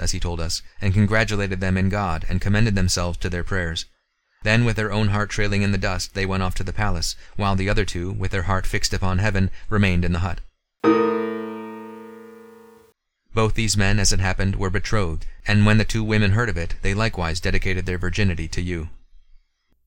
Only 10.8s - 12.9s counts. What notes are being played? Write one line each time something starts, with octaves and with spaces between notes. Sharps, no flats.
A2 A#4 D#6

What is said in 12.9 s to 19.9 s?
Both these men, as it happened, were betrothed, and when the two women heard of it, they likewise dedicated their virginity to you.